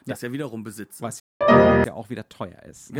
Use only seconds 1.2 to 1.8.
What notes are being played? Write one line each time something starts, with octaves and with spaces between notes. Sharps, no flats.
D5
F2 C3 G3 A#3 D#5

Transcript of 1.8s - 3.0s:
ja auch wieder teuer ist. ne?